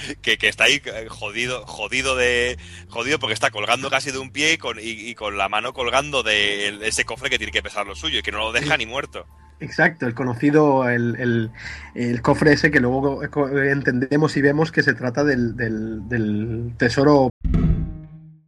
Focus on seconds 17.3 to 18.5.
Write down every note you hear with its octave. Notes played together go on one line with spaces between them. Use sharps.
D3
E3
D#3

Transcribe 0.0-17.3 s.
que, que está ahí eh, jodido, jodido de. jodido porque está colgando casi de un pie y con, y, y con la mano colgando de ese cofre que tiene que pesar lo suyo y que no lo deja ni muerto. Exacto, el conocido, el, el, el cofre ese que luego entendemos y vemos que se trata del, del, del tesoro